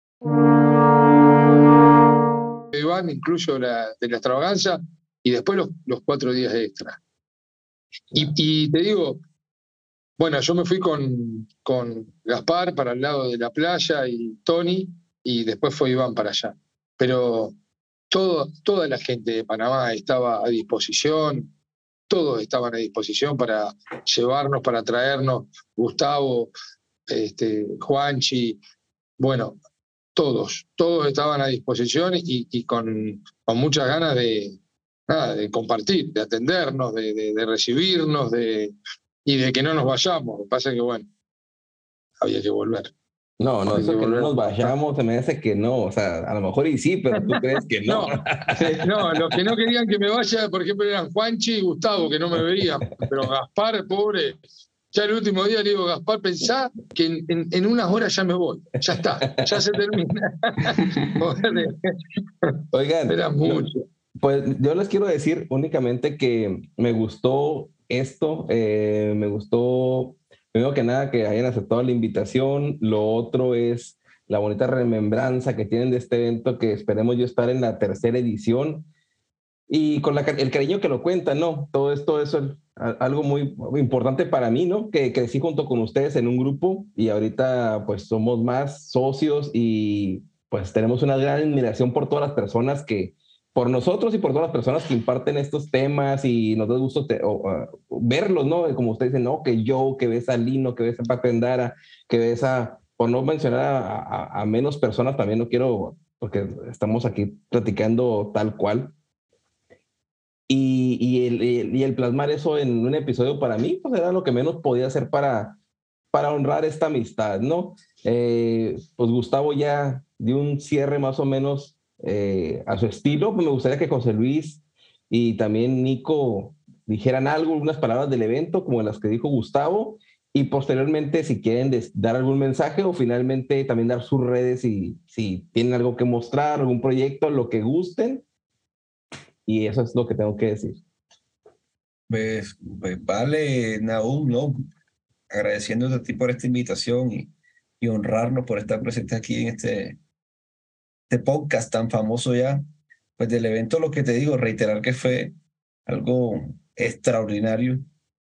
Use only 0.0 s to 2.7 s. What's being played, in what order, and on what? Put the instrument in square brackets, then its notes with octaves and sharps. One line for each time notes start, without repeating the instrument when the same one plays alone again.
[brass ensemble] D3 A#3